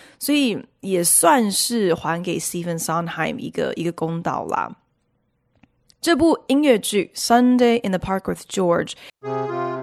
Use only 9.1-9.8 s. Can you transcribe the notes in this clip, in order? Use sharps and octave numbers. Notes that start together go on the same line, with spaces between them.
C3 G#4
C3 F4